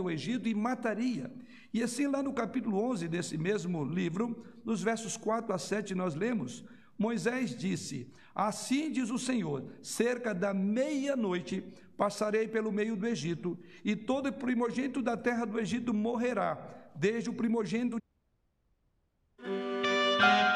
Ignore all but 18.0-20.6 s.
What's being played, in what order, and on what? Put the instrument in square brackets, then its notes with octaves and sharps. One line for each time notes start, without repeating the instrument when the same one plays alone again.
[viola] G3 B3
[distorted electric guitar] D5
[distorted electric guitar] G#3 [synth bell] F#5 F6 G6